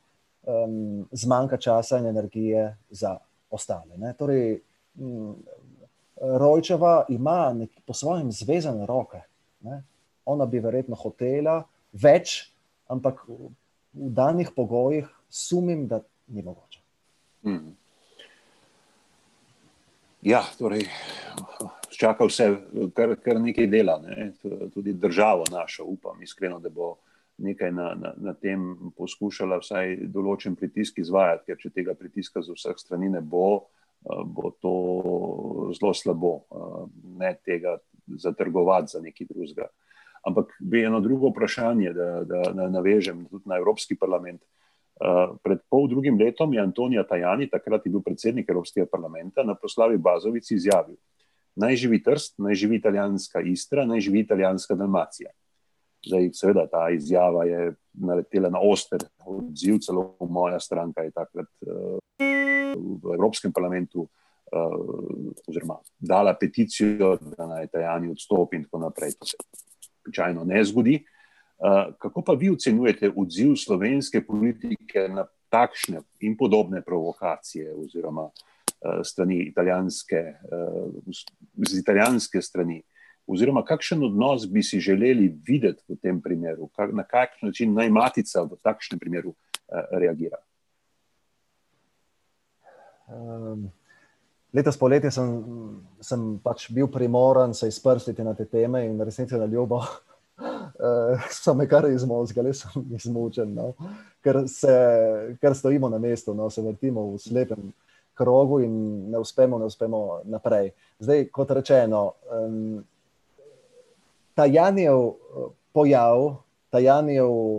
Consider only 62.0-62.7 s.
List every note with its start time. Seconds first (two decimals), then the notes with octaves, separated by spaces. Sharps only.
62.20 C#4 C#7
62.33 B6
62.47 B6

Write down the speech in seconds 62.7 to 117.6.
v Evropskem parlamentu uh, oziroma dala peticijo, da naj Tajani odstopi in tako naprej običajno ne zgodi. Kako pa vi ocenjujete odziv slovenske politike na takšne in podobne provokacije, oziroma strani italijanske, z italijanske strani? Oziroma, kakšen odnos bi si želeli videti v tem primeru, na kakšen način naj matica v takšnem primeru reagira? Um, letos poletje sem, sem pač bil primoran se izprstiti na te teme in resnici na ljubo. Uh, so me kar izmozgali, sem izmučen, no? ker, se, ker stojimo na mestu, no? se vrtimo v slepem krogu in ne uspemo, ne uspemo naprej. Zdaj, kot rečeno, um, ta Janijev pojav, ta Janijev